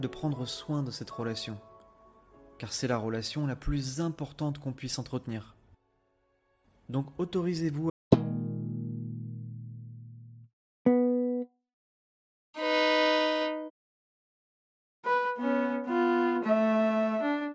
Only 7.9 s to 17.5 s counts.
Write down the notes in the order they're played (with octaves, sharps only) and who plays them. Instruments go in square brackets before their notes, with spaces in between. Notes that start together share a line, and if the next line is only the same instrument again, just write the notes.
[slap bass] A#2 D#3 G#3 A#3
[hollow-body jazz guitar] B3
[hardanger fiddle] D#4 B4
[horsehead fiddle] B4
B3 C#4
B3 F4
A3 E5
D4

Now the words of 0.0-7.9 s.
de prendre soin de cette relation, car c'est la relation la plus importante qu'on puisse entretenir. Donc autorisez-vous